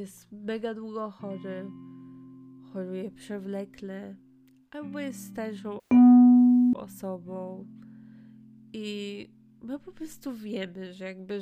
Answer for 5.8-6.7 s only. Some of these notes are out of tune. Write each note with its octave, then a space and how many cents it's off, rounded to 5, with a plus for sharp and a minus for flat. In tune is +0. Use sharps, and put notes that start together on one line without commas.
B3 +0